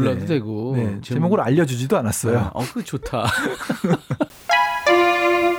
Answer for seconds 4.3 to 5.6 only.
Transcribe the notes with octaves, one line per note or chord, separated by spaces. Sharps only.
F5 G#5 B5
F4 D5